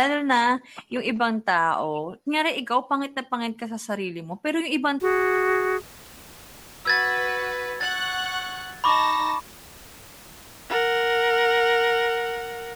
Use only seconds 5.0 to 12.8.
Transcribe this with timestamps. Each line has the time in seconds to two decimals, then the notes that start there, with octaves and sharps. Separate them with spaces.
5.01 F#4 G#4
6.85 F#4 B4 E6 G#6 A6
7.81 F#5 C#6 F#6 A6
8.84 D#4 A5 B5 C#6 D6 A#6
10.69 A#4 F#5